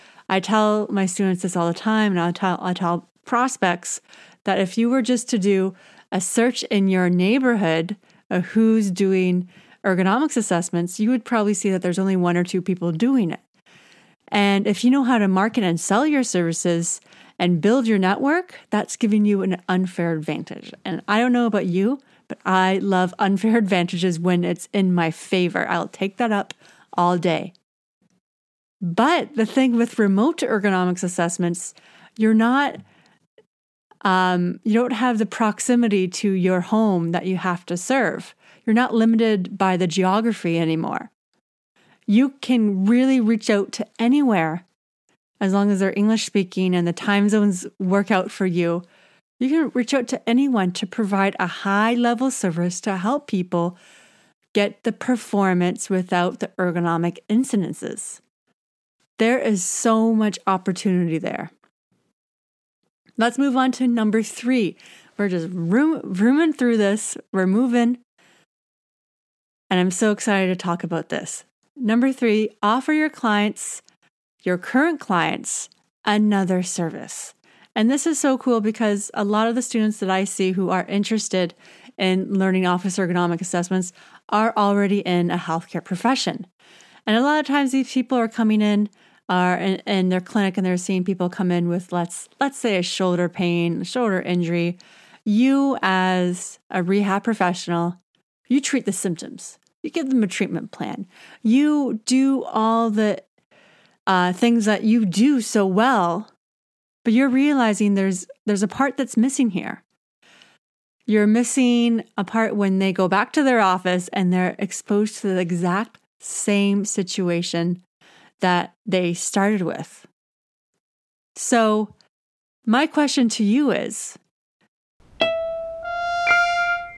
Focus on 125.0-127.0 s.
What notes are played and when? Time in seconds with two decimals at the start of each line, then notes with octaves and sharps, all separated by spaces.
125.21 E5
125.84 F5
126.27 F6 C7 D7